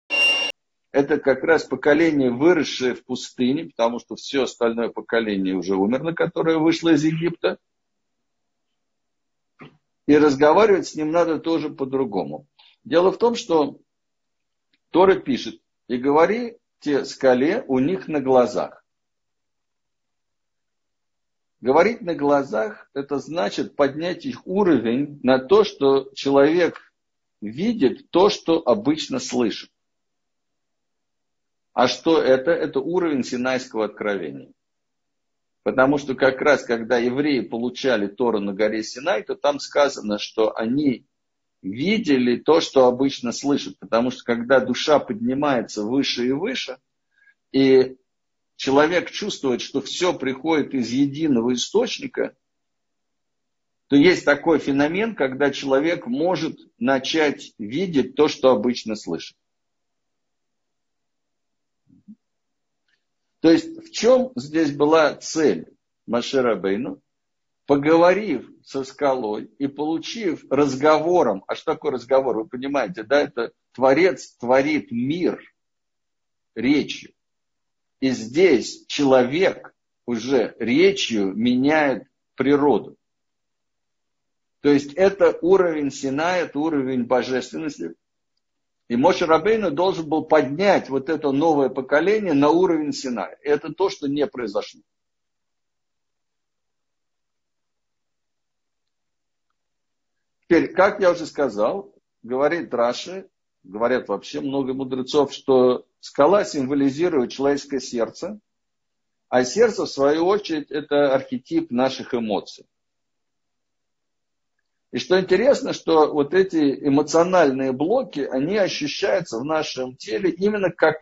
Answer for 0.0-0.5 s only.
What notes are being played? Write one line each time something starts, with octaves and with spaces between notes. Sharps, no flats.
F7